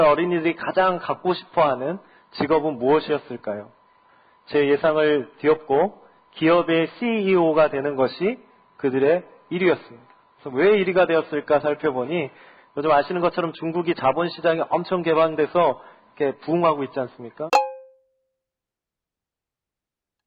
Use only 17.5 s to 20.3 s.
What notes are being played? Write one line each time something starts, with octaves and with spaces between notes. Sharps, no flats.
C5 G#5